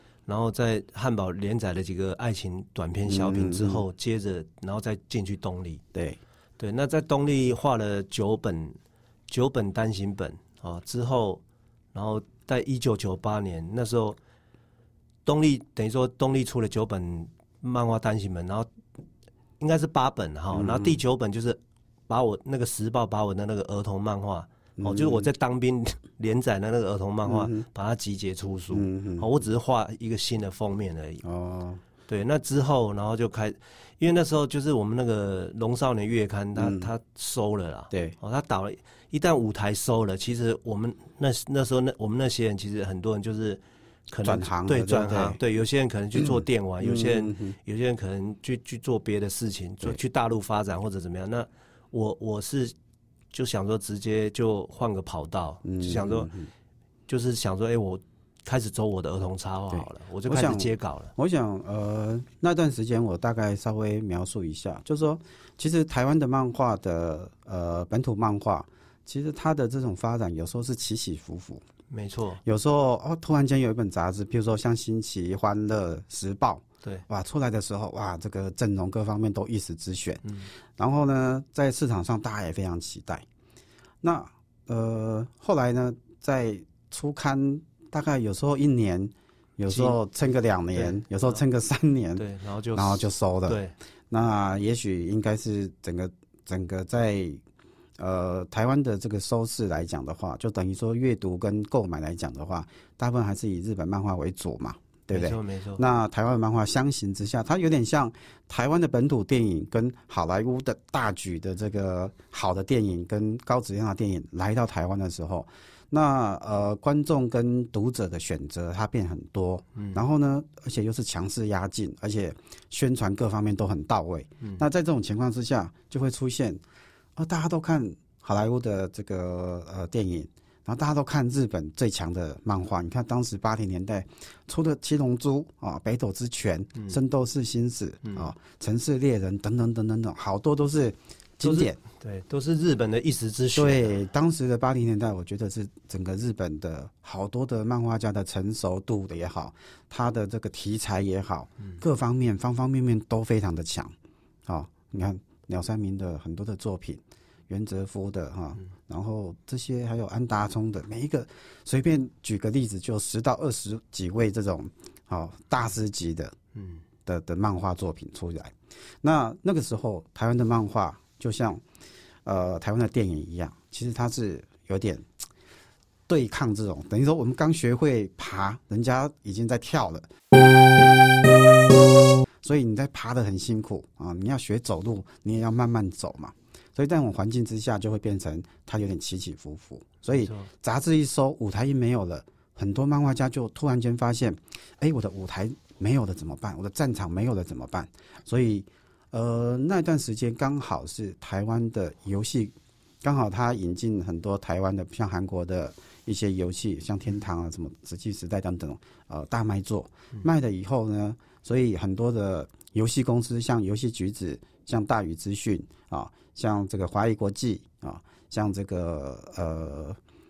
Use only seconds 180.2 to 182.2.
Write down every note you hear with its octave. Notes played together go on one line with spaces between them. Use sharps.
C3 G5
C3
C3 D#5
C3 C#5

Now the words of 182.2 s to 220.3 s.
所以你在爬的很辛苦啊！你要学走路，你也要慢慢走嘛。所以在这种环境之下，就会变成它有点起起伏伏。所以杂志一收，舞台一没有了，很多漫画家就突然间发现，哎，我的舞台没有了怎么办？我的战场没有了怎么办？所以，呃，那段时间刚好是台湾的游戏。刚好他引进很多台湾的，像韩国的一些游戏，像天堂啊、什么《石器时代》等等，呃，大卖座卖了以后呢，所以很多的游戏公司，像游戏橘子、像大宇资讯啊，像这个华谊国际啊，像这个呃